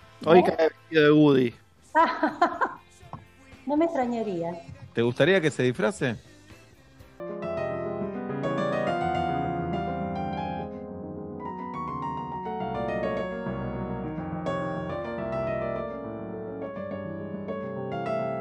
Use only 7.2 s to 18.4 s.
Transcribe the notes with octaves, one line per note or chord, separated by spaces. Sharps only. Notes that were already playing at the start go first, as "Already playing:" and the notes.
Already playing: F3 D5
G#3
F2 E5
C3 D#5
F3
G#3
G3
B3
C#3
E3 C#5
G3 D5
B3 D#5
F3 F5
E2 F#5
E2 F5
C#3
F3
E2
G3 F5
C4
G2
D3 G5
G3 G5
G#5
C4
G#3
B3
F#2
D#3
G#3
B3
B5
F#3 A#5
B3 B5
D#2 C#6
C#3 C6
F#3 A#5
B3 A#5
F#3 A#5
A3 F#5
C2 F5
A#2 D5
F#3 D#5
A3 C#5
F#3 C#5
A#3
C2
B2
F#3
A#3
D#3
F2
F2
C3 C#5
D#3
F2
F3 D5
A#3 D5
C2 E5
C3 E5
F3 D#5
A#3 D5
A3 D5
C#4
A2
F#3
A3
C#4
G#3 C#5
G2 D5
G2 C#5
E3
G#3
G2
A3 C#5
C3
C3
E3 F5
A3 E5
C3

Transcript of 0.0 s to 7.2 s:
Hoy ¿Eh? cae vestido de Woody. no me extrañaría. ¿Te gustaría que se disfrace?